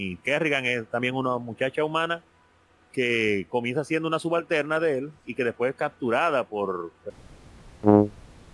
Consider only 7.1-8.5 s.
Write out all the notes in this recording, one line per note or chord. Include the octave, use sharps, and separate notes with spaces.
G#2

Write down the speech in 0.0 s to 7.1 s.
Y Kerrigan es también una muchacha humana que comienza siendo una subalterna de él y que después es capturada por